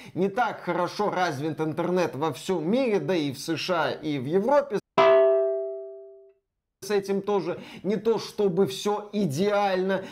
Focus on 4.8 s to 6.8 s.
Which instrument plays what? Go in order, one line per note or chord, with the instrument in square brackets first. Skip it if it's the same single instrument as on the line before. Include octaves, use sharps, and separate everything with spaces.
[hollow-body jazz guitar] G4 E5 B5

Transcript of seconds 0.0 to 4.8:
Не так хорошо развит интернет во всем мире, да и в США, и в Европе